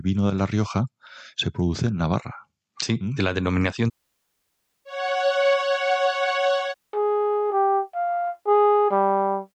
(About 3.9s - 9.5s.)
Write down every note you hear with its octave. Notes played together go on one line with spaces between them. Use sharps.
C#5 F#5
G#4
G4
F5
G#4
G3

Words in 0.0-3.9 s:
vino de La Rioja se produce en Navarra. Sí, de la denominación